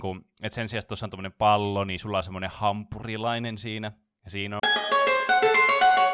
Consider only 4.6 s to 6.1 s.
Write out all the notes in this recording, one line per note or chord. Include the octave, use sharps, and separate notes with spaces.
G#5
D#5
C#5
C5
F#5
A4
C6
C#5
F#5
C#5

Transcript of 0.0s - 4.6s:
kuin, että sen sijaan tuossa on tämmöinen pallo, niin sulla on semmoinen hampurilainen siinä, ja siinä